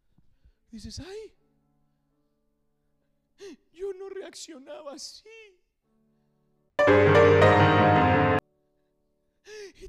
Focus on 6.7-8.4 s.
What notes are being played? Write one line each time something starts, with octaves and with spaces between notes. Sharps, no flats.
D5
G2 G#4 C5
D#3
A#4 D5
G2
G#2 C5 D#5
D#3
G#2
F2
D3